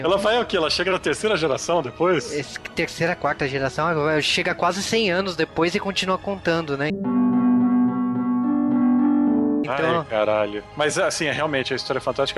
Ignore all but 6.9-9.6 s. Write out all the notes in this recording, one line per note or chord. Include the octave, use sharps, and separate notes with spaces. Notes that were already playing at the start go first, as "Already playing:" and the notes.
Already playing: G3
B2
B2
B2
B2
B2
D4
B2
D4
A3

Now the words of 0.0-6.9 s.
Ela vai o quê? Ela chega na terceira geração depois? Esse- terceira, quarta geração, chega quase 100 anos depois e continua contando, né?